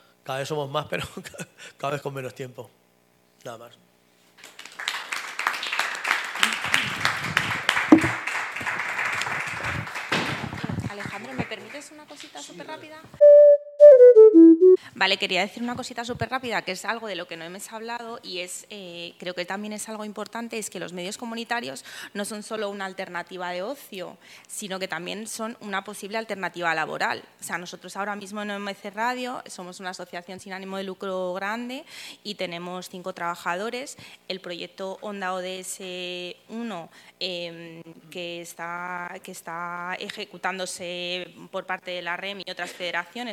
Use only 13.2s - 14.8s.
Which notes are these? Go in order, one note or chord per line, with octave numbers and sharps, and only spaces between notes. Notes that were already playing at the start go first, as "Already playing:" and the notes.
Already playing: D5
D5
C5
B4
A4
E4
F#4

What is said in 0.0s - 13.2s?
cada vez somos más, pero cada vez con menos tiempo. Nada más. Una cosita súper rápida?